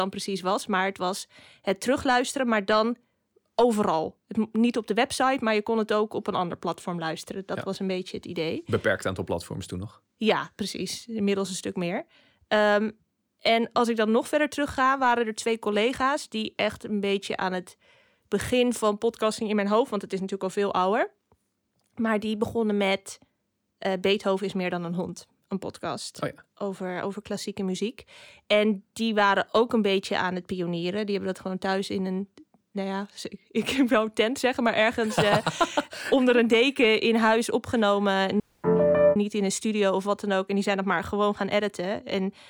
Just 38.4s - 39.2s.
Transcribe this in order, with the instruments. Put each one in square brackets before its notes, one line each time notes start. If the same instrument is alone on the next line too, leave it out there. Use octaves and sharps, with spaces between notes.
[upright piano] F2 D3 A3 D4
[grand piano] D5
D5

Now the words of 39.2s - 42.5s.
Niet in een studio of wat dan ook. En die zijn dat maar gewoon gaan editen. En